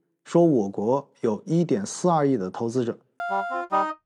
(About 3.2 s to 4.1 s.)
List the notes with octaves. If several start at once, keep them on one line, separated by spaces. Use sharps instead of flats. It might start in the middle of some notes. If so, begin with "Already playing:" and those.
Already playing: F5
G3
C4 F4
G3 D#4 D#5